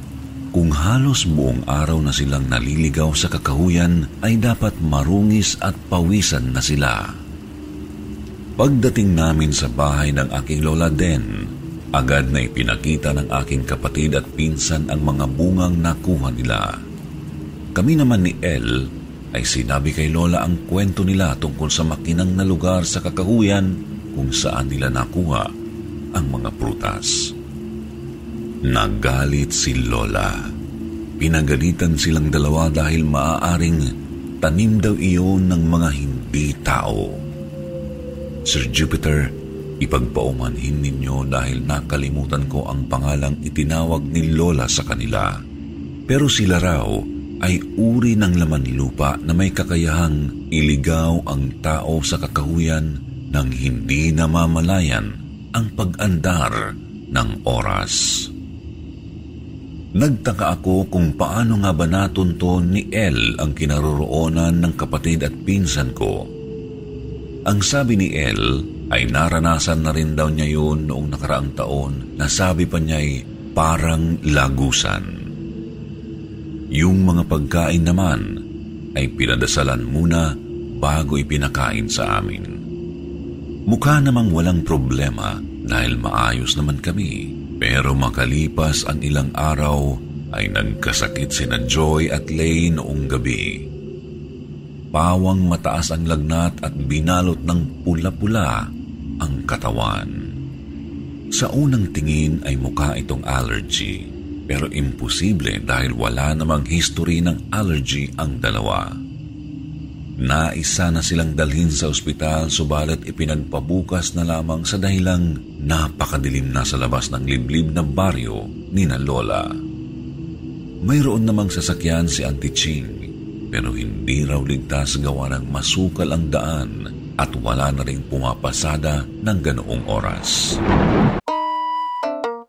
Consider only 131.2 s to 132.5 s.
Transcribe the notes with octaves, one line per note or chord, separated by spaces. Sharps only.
D#4 B5
C4 D4 E5
A#3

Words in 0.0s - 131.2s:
kung halos buong araw na silang naliligaw sa kakahuyan ay dapat marungis at pawisan na sila. Pagdating namin sa bahay ng aking lola Den, Agad na ipinakita ng aking kapatid at pinsan ang mga bungang nakuha nila. Kami naman ni El ay sinabi kay Lola ang kwento nila tungkol sa makinang na lugar sa kakahuyan kung saan nila nakuha ang mga prutas. Nagalit si Lola. Pinagalitan silang dalawa dahil maaaring tanim daw iyon ng mga hindi tao. Sir Jupiter, Ipagpaumanhin ninyo dahil nakalimutan ko ang pangalang itinawag ni Lola sa kanila. Pero sila raw ay uri ng laman lupa na may kakayahang iligaw ang tao sa kakahuyan nang hindi namamalayan ang pag-andar ng oras. Nagtaka ako kung paano nga ba natunton ni El ang kinaroroonan ng kapatid at pinsan ko. Ang sabi ni El ay naranasan na rin daw niya yun noong nakaraang taon na sabi pa niya'y parang lagusan. Yung mga pagkain naman ay pinadasalan muna bago ipinakain sa amin. Mukha namang walang problema dahil maayos naman kami. Pero makalipas ang ilang araw ay nagkasakit sina Joy at Lay noong gabi. Pawang mataas ang lagnat at binalot ng pula-pula ang katawan. Sa unang tingin ay mukha itong allergy, pero imposible dahil wala namang history ng allergy ang dalawa. Naisa na silang dalhin sa ospital subalit ipinagpabukas na lamang sa dahilang napakadilim na sa labas ng liblib na baryo ni na Lola. Mayroon namang sasakyan si Auntie Ching pero hindi raw ligtas gawa ng masukal ang daan at wala na ring pumapasada ng ganoong oras.